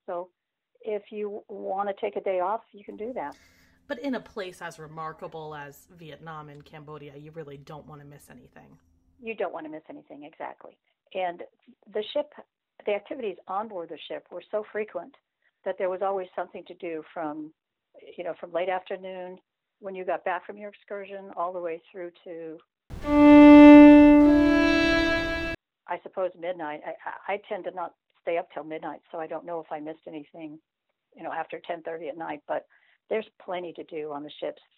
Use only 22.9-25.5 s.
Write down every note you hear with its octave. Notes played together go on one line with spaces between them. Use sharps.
D4
E4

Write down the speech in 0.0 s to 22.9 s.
So if you want to take a day off, you can do that. But in a place as remarkable as Vietnam and Cambodia, you really don't want to miss anything. You don't want to miss anything, exactly. And the ship, the activities on board the ship were so frequent that there was always something to do from you know, from late afternoon when you got back from your excursion all the way through to,